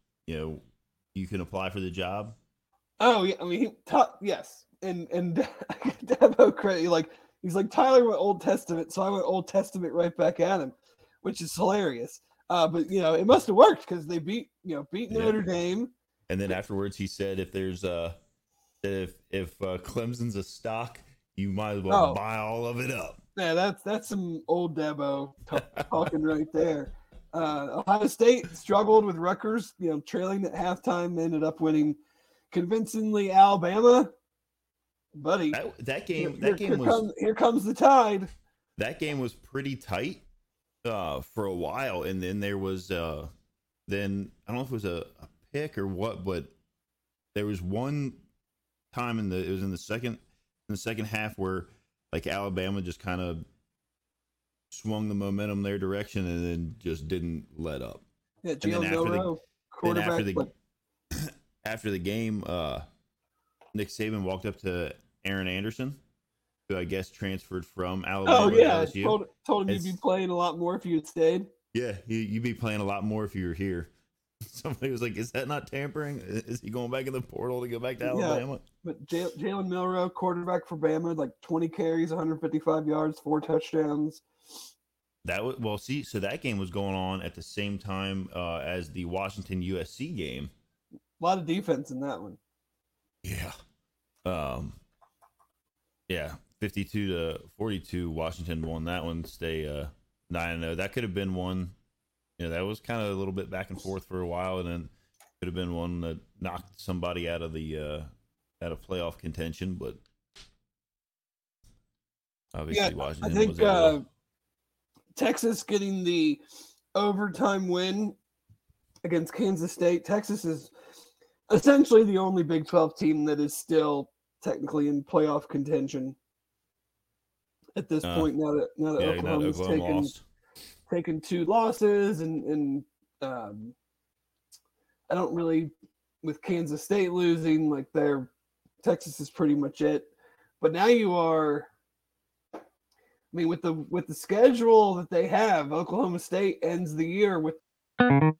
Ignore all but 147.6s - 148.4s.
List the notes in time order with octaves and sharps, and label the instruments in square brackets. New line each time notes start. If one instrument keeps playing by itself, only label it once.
[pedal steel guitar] B3
C#3
D#3